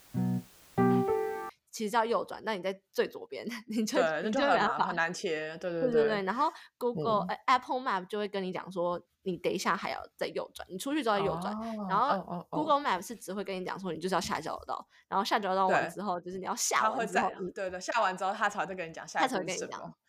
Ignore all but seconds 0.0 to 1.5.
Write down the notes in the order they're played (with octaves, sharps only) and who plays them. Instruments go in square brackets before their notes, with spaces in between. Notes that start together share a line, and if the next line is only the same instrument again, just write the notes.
[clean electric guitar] B2 F#3 B3
[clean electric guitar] B2 F#3 B3 [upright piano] G4
[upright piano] A4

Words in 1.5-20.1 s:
其实要右转，那你在最左边， 你就你就很难很难切。对对对对。然后 Google Apple Map 就会跟你讲说，你等一下还要再右转，你出去之后右转。然后 Google Map 是只会跟你讲说，你就是要下交流道，然后下交流道完之后，就是你要下完之后，对对，下完之后他才会再跟你讲下一步是什么。